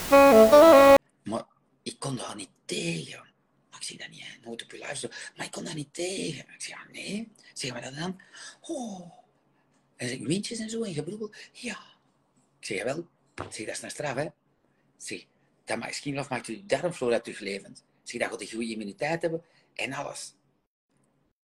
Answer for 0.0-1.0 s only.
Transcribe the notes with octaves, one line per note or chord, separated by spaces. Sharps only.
C#4
A3
D4
E4
C#4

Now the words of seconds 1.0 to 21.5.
Maar ik kon daar niet tegen. Ik zeg dat niet, nooit op je. Maar ik kon daar niet tegen. Ik zeg, ja, nee. Zeg maar dat dan. Oh. En zeg, windjes en zo en gebroebel. Ja. Ik zeg, wel. Zeg, dat is een straf, hè. Zeg, dat maakt skinlof maakt je darmflora terug Zeg, dat gaat een goede immuniteit hebben en alles.